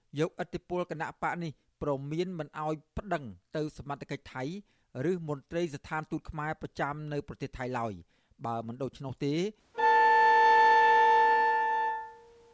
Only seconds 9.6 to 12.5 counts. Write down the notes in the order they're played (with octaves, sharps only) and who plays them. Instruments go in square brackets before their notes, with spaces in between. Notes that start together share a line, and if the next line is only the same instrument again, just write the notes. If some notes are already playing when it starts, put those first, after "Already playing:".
[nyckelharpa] A#4 A5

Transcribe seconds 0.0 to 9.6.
យកអធិបុលគណៈបកនេះព្រមានមិនអោយប្តឹងទៅសមត្ថកិច្ចថៃឬមន្ត្រីស្ថានទូតខ្មែរប្រចាំនៅប្រទេសថៃឡើយបើមិនដូច្នោះទេ